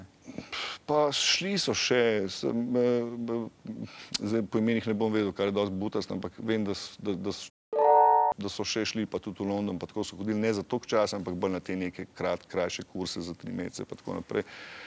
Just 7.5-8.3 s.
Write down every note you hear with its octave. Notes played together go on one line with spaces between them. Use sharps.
A4 D5 F#5 A5 A#5